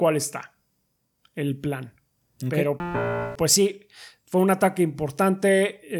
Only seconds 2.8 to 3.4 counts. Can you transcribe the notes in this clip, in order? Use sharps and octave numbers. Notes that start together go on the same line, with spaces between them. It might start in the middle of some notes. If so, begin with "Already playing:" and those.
Already playing: F3
A#1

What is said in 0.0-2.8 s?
cual está el plan. Pero